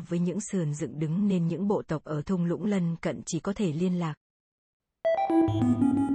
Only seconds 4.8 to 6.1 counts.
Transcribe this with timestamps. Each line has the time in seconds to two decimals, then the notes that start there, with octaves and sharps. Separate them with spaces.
5.05 E5
5.17 G5
5.30 E4
5.48 G#2
5.62 B3
5.82 C#4
5.97 C#4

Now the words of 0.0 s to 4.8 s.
với những sườn dựng đứng nên những bộ tộc ở thung lũng lân cận chỉ có thể liên lạc